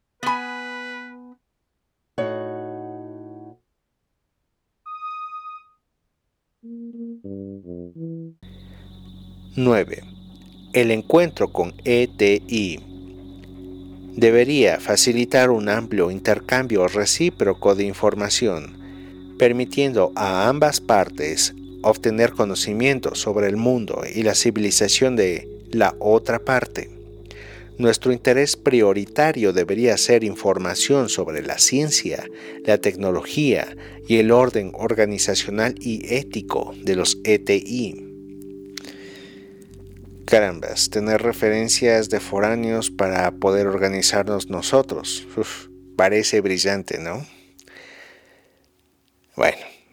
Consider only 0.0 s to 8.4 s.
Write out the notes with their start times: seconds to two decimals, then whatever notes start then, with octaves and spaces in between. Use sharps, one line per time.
0.23 B3 B4 G#5 B5 A6
2.18 A2 D#4 F#4 C#5 F#5
4.86 D#6
6.64 A#3
6.93 A#3
7.25 G2
7.64 F2
7.96 E3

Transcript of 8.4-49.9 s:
9. El encuentro con ETI debería facilitar un amplio intercambio recíproco de información, permitiendo a ambas partes obtener conocimiento sobre el mundo y la civilización de la otra parte. Nuestro interés prioritario debería ser información sobre la ciencia, la tecnología y el orden organizacional y ético de los ETI. Carambas, tener referencias de foráneos para poder organizarnos nosotros. parece brillante, ¿no? Bueno,